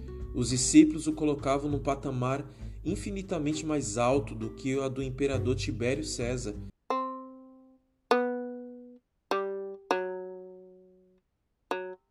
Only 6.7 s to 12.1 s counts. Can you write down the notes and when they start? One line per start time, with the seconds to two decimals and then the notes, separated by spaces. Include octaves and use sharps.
6.90 C4
8.11 B3
9.31 G3
9.91 F#3
11.71 F#3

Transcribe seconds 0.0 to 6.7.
Os discípulos o colocavam num patamar infinitamente mais alto do que o do imperador Tibério César,